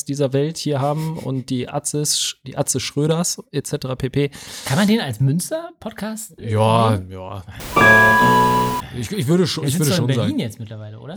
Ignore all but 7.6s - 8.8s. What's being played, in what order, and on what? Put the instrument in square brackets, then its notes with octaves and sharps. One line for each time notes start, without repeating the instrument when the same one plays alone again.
[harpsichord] A2 F3 F#3 [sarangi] B5 [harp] D6 G#6
[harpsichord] B1 B2